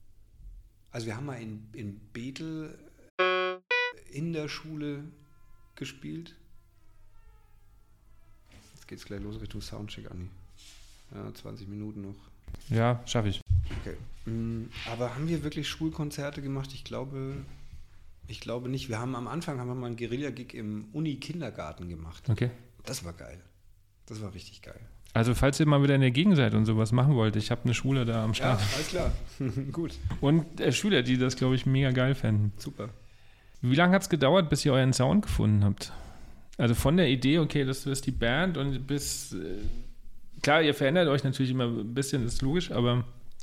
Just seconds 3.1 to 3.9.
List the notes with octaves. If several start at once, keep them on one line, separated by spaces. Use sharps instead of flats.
F#3
B4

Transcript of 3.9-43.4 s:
in der Schule gespielt. Jetzt geht's gleich los Richtung Soundcheck, Anni. Ja, 20 Minuten noch. Ja, schaffe ich. Okay. Mm, aber haben wir wirklich Schulkonzerte gemacht? Ich glaube, ich glaube nicht. Wir haben am Anfang haben wir mal einen Guerilla-Gig im Uni-Kindergarten gemacht. Okay. Das war geil. Das war richtig geil. Also, falls ihr mal wieder in der Gegend seid und sowas machen wollt, ich habe eine Schule da am Start. Ja, alles klar. Gut. Und äh, Schüler, die das, glaube ich, mega geil fänden. Super. Wie lange hat es gedauert, bis ihr euren Sound gefunden habt? Also von der Idee, okay, das ist die Band und bis. Äh, klar, ihr verändert euch natürlich immer ein bisschen, das ist logisch, aber